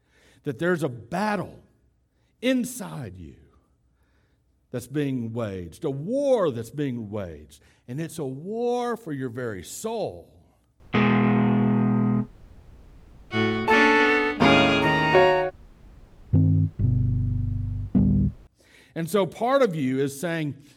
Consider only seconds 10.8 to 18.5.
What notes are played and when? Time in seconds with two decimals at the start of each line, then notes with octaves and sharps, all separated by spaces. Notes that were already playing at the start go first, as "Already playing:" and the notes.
10.94 B2 G#3
13.31 A2 F#4
13.68 A#3 C#4 D4 A4 A5
13.98 B3
14.40 D#2 A2 G#3 C#4 G#4 A#4 F5
14.82 D#3 A#5
15.13 F#4 C#5 F5
16.33 G2 D#3 C4
16.79 G1 B2
17.95 A1 D2 G3 B3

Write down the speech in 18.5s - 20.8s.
And so part of you is saying,